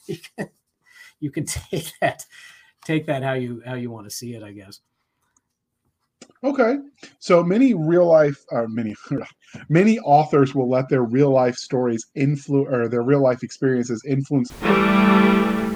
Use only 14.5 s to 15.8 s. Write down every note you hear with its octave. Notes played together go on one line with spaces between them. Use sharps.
E3 G3 A3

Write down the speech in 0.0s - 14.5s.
You can, you can take that take that how you how you want to see it, I guess. Okay, so many real life, uh, many many authors will let their real life stories influence or their real life experiences influence